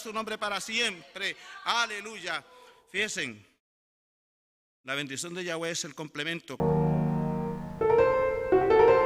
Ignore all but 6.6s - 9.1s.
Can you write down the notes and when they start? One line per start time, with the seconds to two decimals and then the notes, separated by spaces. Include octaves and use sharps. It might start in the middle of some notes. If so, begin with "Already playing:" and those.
Already playing: D#2 D#3 F#3 A#3
7.81 A4
7.90 A#4
7.98 C5
8.52 F#4
8.61 G4
8.70 A4
8.79 A#4
8.88 C5